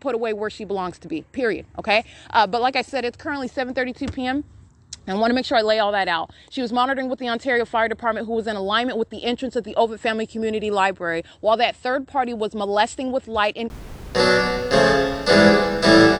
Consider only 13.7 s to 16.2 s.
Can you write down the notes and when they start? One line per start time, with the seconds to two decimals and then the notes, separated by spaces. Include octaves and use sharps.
14.15 B2 F#3 B3 D4
14.71 C#3 F3 A3
15.27 G#2 E3 G3 B3 D4
15.83 A2 E3 G3 B3 E4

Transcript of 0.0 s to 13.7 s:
put away where she belongs to be. Period. Okay, uh, but like I said, it's currently 7:32 p.m. I want to make sure I lay all that out. She was monitoring with the Ontario Fire Department, who was in alignment with the entrance of the Ovitt Family Community Library, while that third party was molesting with light in